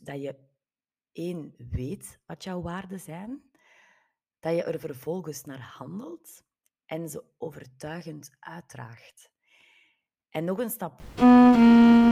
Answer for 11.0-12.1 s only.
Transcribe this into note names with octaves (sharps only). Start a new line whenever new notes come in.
B3
A#3